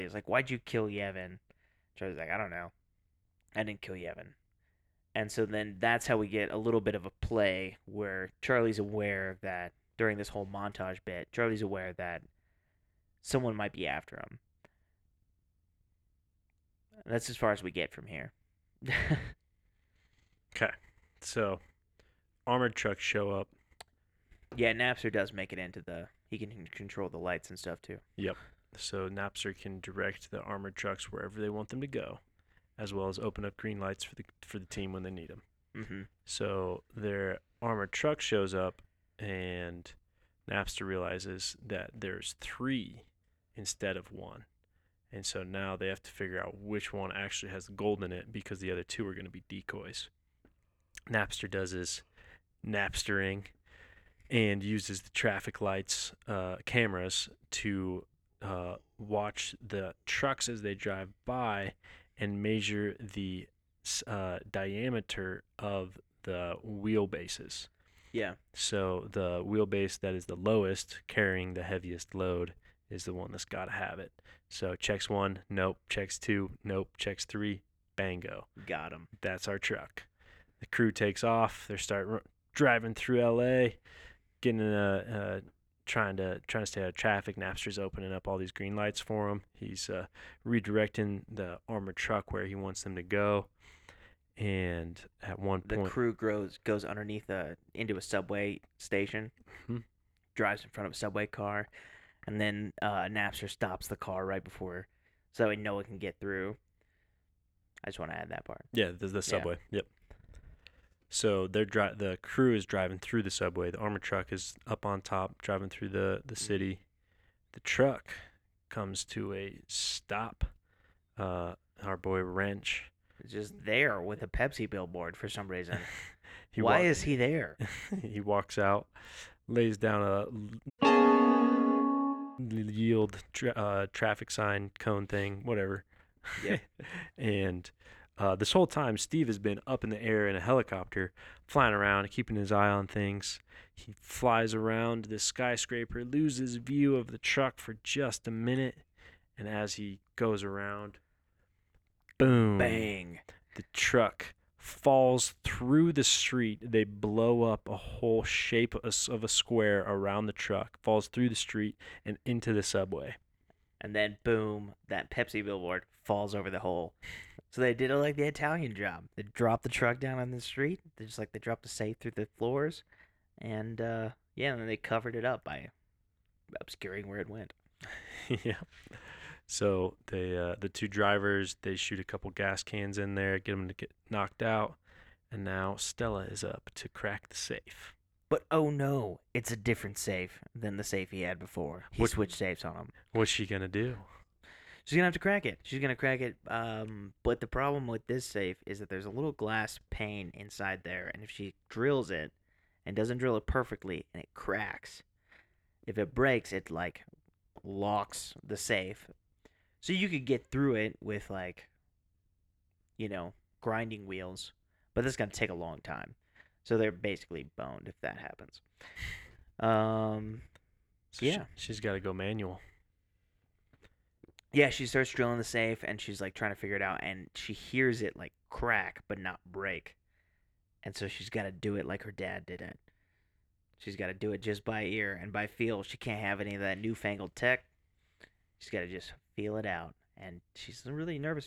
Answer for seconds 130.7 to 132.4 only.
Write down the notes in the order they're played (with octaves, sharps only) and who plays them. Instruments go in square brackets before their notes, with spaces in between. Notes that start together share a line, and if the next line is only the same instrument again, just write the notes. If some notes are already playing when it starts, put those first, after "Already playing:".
[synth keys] A#3 G#4 D#5 [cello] B3 [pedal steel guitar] C#4 A5